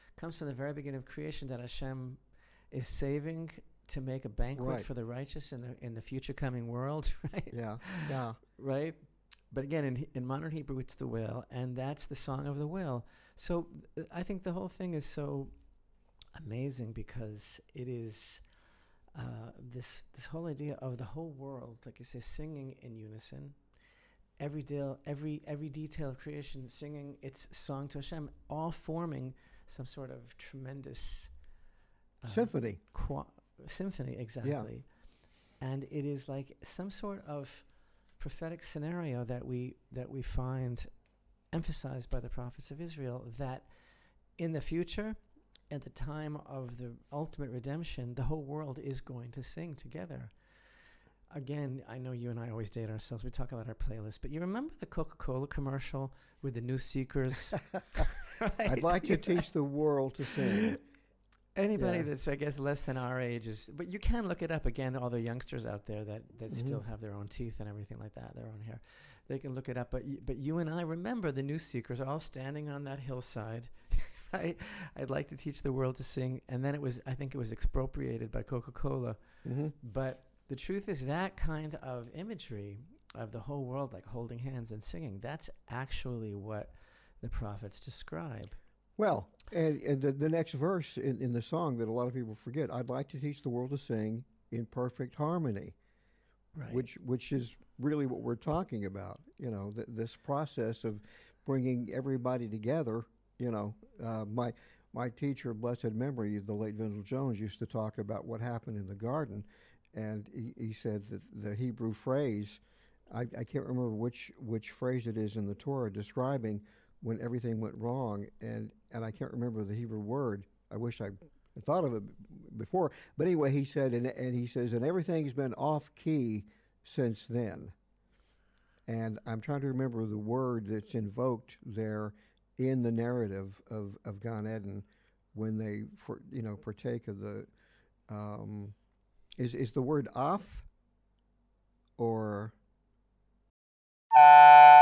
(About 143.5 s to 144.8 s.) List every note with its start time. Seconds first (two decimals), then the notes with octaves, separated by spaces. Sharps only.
144.13 F#5 A5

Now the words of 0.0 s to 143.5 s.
comes from the very beginning of creation that Hashem is saving to make a banquet right. for the righteous in the in the future coming world, right? Yeah, yeah, right. But again, in in modern Hebrew, it's the will, and that's the song of the will. So I think the whole thing is so amazing because it is uh, this this whole idea of the whole world, like you say, singing in unison. Every deal, every every detail of creation, singing its song to Hashem, all forming some sort of tremendous uh, symphony. Qua- symphony, exactly. Yeah. And it is like some sort of prophetic scenario that we that we find emphasized by the prophets of Israel that in the future at the time of the ultimate redemption, the whole world is going to sing together. Again, I know you and I always date ourselves. We talk about our playlist, but you remember the Coca Cola commercial with the new seekers? right? I'd like to teach the world to sing. Anybody yeah. that's, I guess, less than our age is, but you can look it up again. All the youngsters out there that, that mm-hmm. still have their own teeth and everything like that, their own hair, they can look it up. But but you and I remember the new seekers all standing on that hillside, I'd like to teach the world to sing. And then it was, I think it was expropriated by Coca Cola. Mm-hmm. But the truth is, that kind of imagery of the whole world, like holding hands and singing, that's actually what the prophets describe. Well, and, and the, the, next verse in, in the song that a lot of people forget I'd like to teach the world to sing in perfect harmony. Right. Which which is really what we're talking about, you know, th- this process of bringing everybody together you know, uh, my my teacher blessed memory, the late Vendyl Jones, used to talk about what happened in the garden, and he, he said that the Hebrew phrase, I, I can't remember which which phrase it is in the Torah describing when everything went wrong, and and I can't remember the Hebrew word. I wish I thought of it before, but anyway, he said, and, and he says, and everything's been off key since then. And I'm trying to remember the word that's invoked there in the narrative of, of Gan Eden when they for, you know partake of the um, is is the word off or